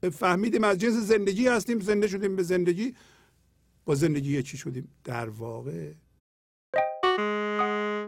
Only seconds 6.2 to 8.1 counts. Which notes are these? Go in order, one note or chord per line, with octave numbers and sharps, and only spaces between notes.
C5 D#5 G5
F#4 C#6 D6
G#3
F#5 D#6